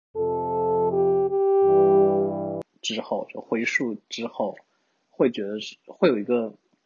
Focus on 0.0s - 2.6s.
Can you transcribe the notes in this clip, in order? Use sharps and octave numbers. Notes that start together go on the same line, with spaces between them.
F2 C3 F3 A4
G4
G4
G2 E3 G3